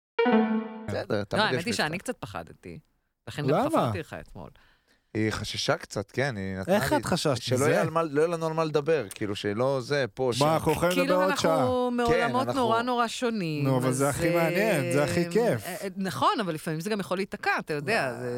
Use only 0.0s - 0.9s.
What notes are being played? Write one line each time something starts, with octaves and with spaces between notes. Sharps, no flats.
A#4
B3
A3